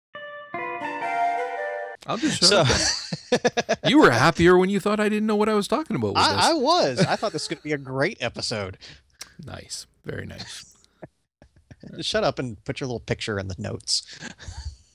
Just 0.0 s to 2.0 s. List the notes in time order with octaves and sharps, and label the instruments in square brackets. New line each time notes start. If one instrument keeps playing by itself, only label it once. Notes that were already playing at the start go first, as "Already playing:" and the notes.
[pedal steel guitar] D5
F4 B4
[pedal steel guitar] D4 A5 [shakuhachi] A#5
[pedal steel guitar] A#4 G5 [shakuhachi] F5
[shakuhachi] B4
D5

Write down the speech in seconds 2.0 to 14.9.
I'll just shut So. You were happier when you thought I didn't know what I was talking about with I, I was. I thought this to be a great episode. Nice, very nice. Just shut up and put your little picture in the notes.